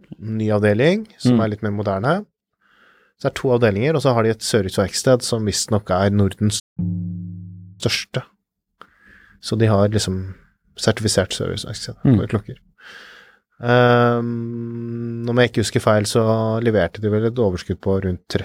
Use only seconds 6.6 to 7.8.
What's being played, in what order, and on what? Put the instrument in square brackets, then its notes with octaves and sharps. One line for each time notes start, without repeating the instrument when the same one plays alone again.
[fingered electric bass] G2 F3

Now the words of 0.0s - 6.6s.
Ny avdeling, som Mm. er litt mer moderne. Så det er to avdelinger, og så har de et serviceverksted som visstnok er Nordens